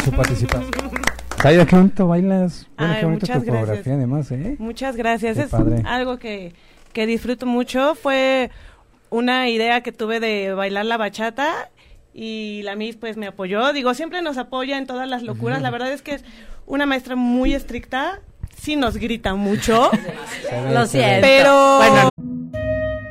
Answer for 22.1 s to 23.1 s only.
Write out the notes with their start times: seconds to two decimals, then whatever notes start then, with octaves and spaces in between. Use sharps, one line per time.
22.18 E3 B3
22.53 C2 G#2 C4 D#5